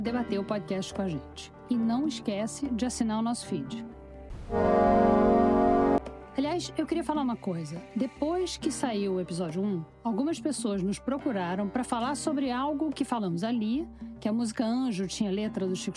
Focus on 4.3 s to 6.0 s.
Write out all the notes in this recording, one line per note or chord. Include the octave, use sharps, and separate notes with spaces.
F#2 G#3 A#3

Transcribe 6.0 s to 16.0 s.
Aliás, eu queria falar uma coisa. Depois que saiu o episódio 1, algumas pessoas nos procuraram para falar sobre algo que falamos ali, que a música Anjo tinha letra do Chico